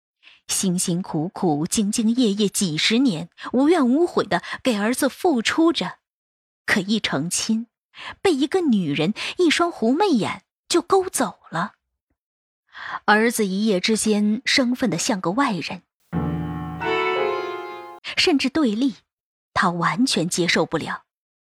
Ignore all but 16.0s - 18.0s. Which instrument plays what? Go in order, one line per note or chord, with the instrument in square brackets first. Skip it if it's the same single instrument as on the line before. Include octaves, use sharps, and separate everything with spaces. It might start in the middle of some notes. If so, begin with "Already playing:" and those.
[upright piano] E2 A#2 D3
[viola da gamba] E4 F#4 A4 [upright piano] A#5 F#6 E7
[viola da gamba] F4 [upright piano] G#4 C5